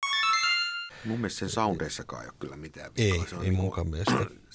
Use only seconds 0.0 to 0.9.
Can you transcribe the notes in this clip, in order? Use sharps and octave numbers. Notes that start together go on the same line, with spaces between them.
C#6
A6
E6
C7
F6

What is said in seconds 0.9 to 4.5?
Mun mielestä sen soundeissakaan ei ole kyllä mitään vikaa. Ei, se on ei niin munkaan mielestä.